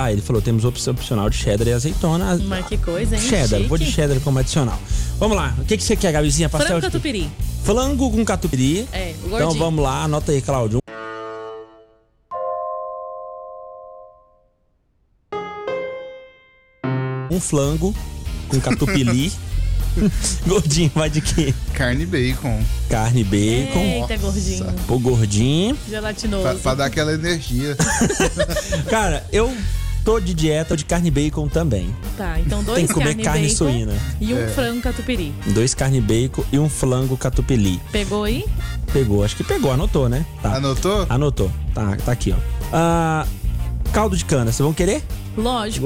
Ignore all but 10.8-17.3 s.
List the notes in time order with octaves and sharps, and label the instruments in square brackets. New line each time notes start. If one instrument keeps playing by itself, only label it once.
[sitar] A2
[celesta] C5 D#5 F5 C6
[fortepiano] G#4
C5
C3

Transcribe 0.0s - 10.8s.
Ah, ele falou: temos opção opcional de cheddar e azeitona. Mas que coisa, hein? Cheddar, Chique. vou de cheddar como adicional. Vamos lá, o que, que você quer, Gabizinha? Pastel Frango de- catupiry. Flango com catupiry. É, o Então gordinho. vamos lá, anota aí, Cláudio.